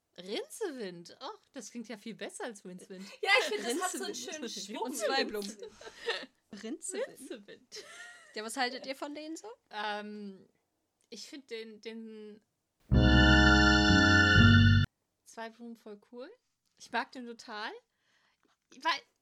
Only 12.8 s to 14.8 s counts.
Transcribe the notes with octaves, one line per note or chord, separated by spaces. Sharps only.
C2 G#2 B2 F6 F#6 A6
F#2
G1 A#2 A#3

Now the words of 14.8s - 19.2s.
zwei Blumen voll cool. Ich mag den total. Weil,